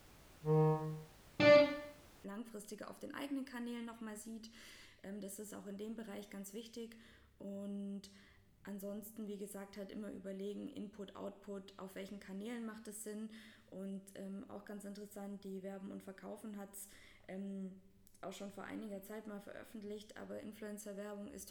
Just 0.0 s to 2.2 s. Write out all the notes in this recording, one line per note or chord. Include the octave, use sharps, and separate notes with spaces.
D#3
D4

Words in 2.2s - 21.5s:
langfristiger auf den eigenen Kanälen nochmal sieht. Ähm, das ist auch in dem Bereich ganz wichtig. Und ansonsten, wie gesagt, halt immer überlegen, Input, Output, auf welchen Kanälen macht es Sinn. Und ähm, auch ganz interessant, die Werben und Verkaufen hat es ähm, auch schon vor einiger Zeit mal veröffentlicht, aber Influencer-Werbung ist